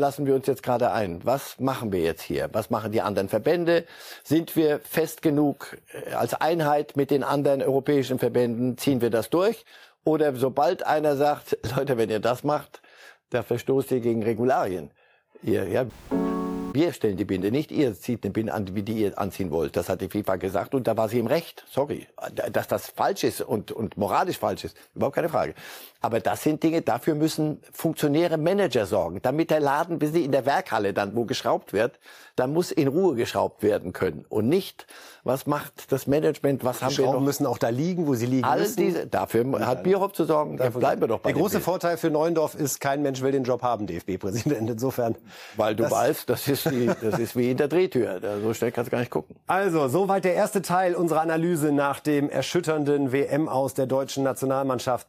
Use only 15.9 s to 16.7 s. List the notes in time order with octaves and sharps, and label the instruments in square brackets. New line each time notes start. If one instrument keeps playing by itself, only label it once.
[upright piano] F#3 A3 C#4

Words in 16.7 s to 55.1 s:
wir stellen die Binde, nicht ihr zieht eine Binde an, wie die ihr anziehen wollt. Das hat die FIFA gesagt und da war sie im Recht. Sorry. Dass das falsch ist und, und moralisch falsch ist, überhaupt keine Frage. Aber das sind Dinge, dafür müssen funktionäre Manager sorgen. Damit der Laden, bis in der Werkhalle dann, wo geschraubt wird, da muss in Ruhe geschraubt werden können. Und nicht, was macht das Management, was haben wir noch? müssen auch da liegen, wo sie liegen All müssen. Diese, dafür hat Bierhoff zu sorgen, ja, bleiben wir doch bei Der große Vorteil für Neuendorf ist, kein Mensch will den Job haben, DFB-Präsident. Insofern. Weil du weißt, das ist, die, das ist wie in der Drehtür. So schnell kannst du gar nicht gucken. Also, soweit der erste Teil unserer Analyse nach dem erschütternden WM aus der deutschen Nationalmannschaft